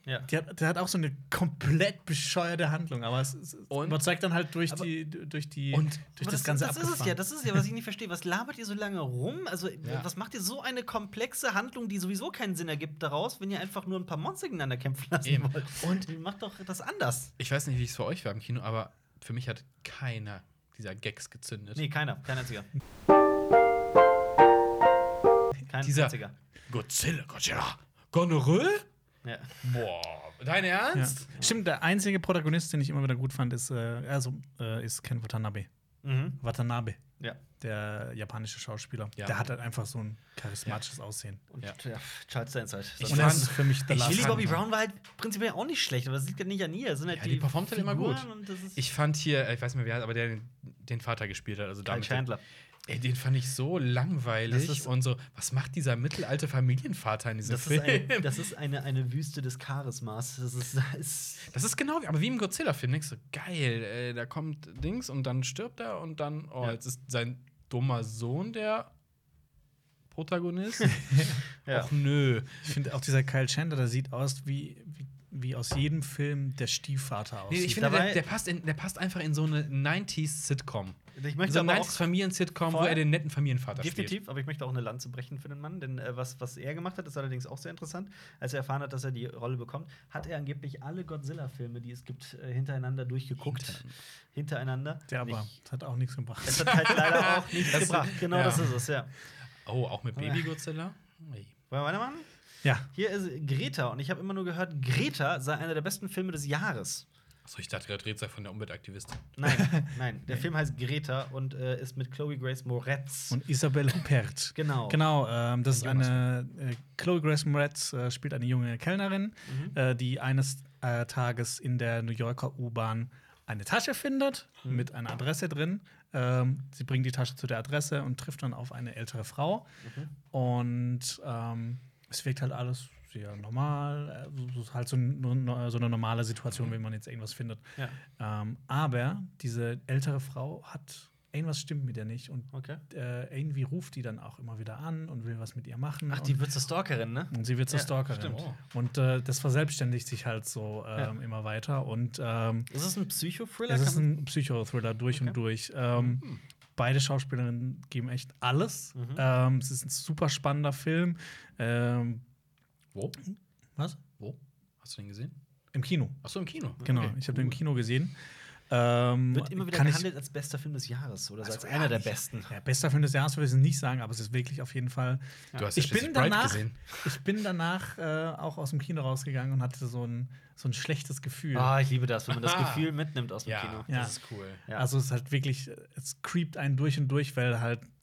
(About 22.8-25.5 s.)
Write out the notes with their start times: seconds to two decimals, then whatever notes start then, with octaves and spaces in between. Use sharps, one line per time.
23.09 D#4 G4 D5 A5
23.51 G4 A#4 F5
23.95 A4 C5 F5 A5 C6
24.38 F4 A#4 D5 G5 A#5
24.81 C5 F5 A#5
25.24 G4 A#4 F5